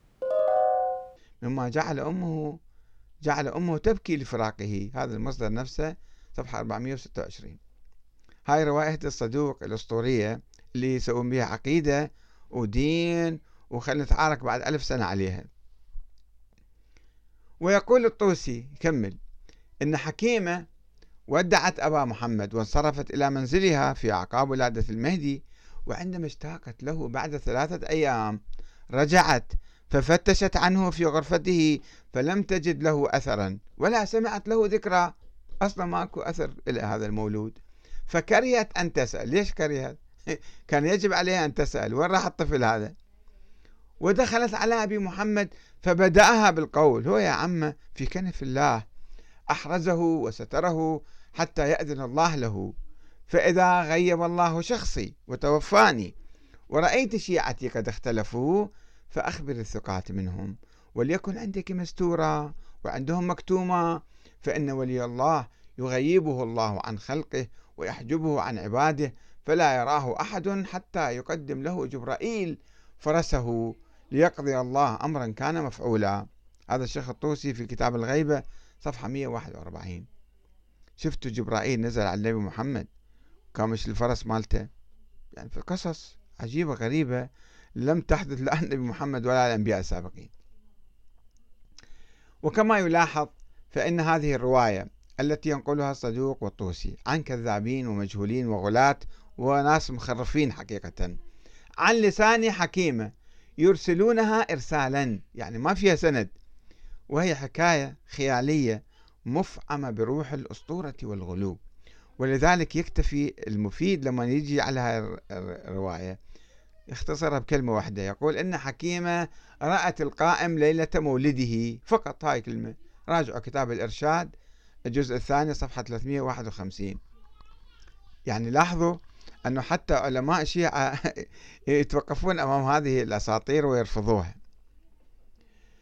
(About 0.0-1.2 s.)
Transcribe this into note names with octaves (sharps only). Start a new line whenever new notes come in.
C5
D#5
D5
F#5
C5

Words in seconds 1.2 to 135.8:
مما جعل أمه جعل أمه تبكي لفراقه. هذا المصدر نفسه صفحة 426 هاي رواية الصدوق الأسطورية اللي يسوون بها عقيدة ودين وخلنا نتعارك بعد ألف سنة عليها. ويقول الطوسي يكمل إن حكيمة ودعت أبا محمد وانصرفت إلى منزلها في أعقاب ولادة المهدي وعندما اشتاقت له بعد ثلاثة أيام رجعت ففتشت عنه في غرفته فلم تجد له أثرا ولا سمعت له ذكرى. أصلا ماكو أثر إلى هذا المولود. فكرهت أن تسأل. ليش كرهت؟ كان يجب عليها أن تسأل. وين راح الطفل هذا؟ ودخلت على أبي محمد فبدأها بالقول. هو يا عم في كنف الله أحرزه وستره حتى يأذن الله له. فإذا غيب الله شخصي وتوفاني ورأيت شيعتي قد اختلفوا فأخبر الثقات منهم وليكن عندك مستورة وعندهم مكتومة فإن ولي الله يغيبه الله عن خلقه ويحجبه عن عباده فلا يراه أحد حتى يقدم له جبرائيل فرسه ليقضي الله أمرا كان مفعولا. هذا الشيخ الطوسي في كتاب الغيبة صفحة 141 شفتوا جبرائيل نزل على النبي محمد كان مش الفرس مالته؟ يعني في قصص عجيبة غريبة. لم تحدث لا النبي محمد ولا الأنبياء السابقين. وكما يلاحظ فإن هذه الرواية التي ينقلها الصدوق والطوسي عن كذابين ومجهولين وغلاة وناس مخرفين حقيقة عن لسان حكيمة يرسلونها إرسالا يعني ما فيها سند وهي حكاية خيالية مفعمة بروح الأسطورة والغلو. ولذلك يكتفي المفيد لما يجي على الرواية يختصرها بكلمة واحدة. يقول إن حكيمة رأت القائم ليلة مولده. فقط هاي كلمة. راجعوا كتاب الإرشاد. الجزء الثاني صفحة 351 يعني لاحظوا أنه حتى علماء الشيعة يتوقفون أمام هذه الأساطير ويرفضوها.